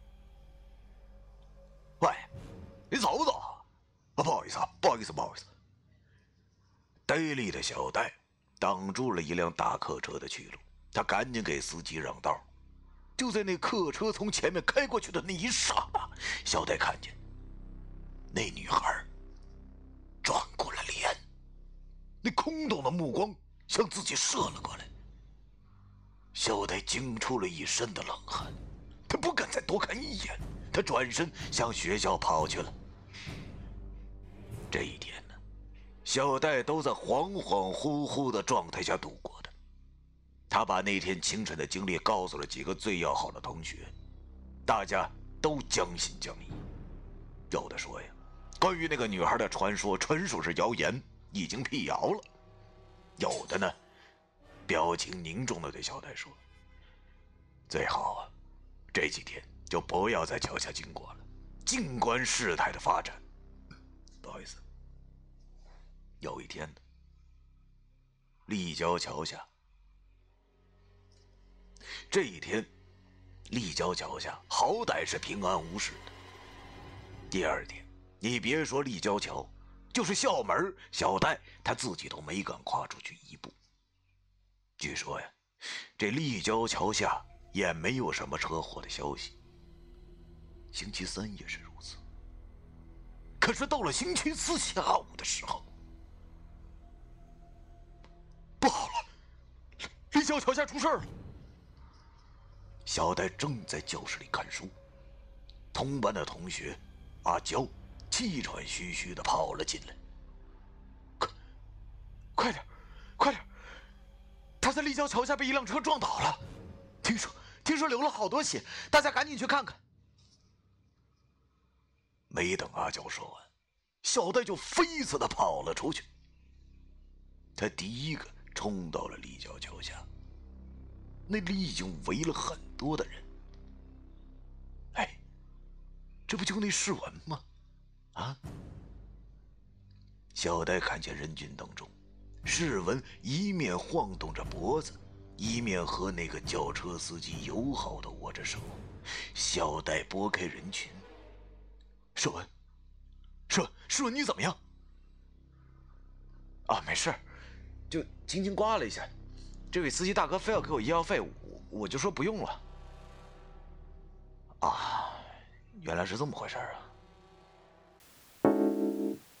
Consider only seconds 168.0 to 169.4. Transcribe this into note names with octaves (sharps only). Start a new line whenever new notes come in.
G#3 C#4 D#4 E4 F#4 A4